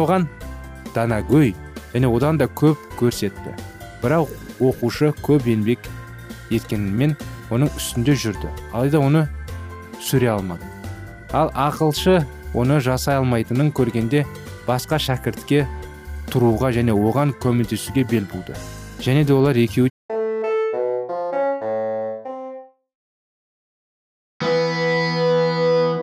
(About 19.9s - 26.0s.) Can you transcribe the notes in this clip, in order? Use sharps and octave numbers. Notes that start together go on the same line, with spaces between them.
A3
A4
B2
F3
C#4
A2
C4
E3 B3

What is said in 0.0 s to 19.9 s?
оған данагөй және одан да көп көрсетті. Бірақ оқушы көп еңбек еткенімен оның үстінде жүрді. Алайда оны сүре алмады. Ал ақылшы оны жасай алмайтынын көргенде басқа шәкіртке тұруға және оған көмектесуге бел буды. Және де олар екеуі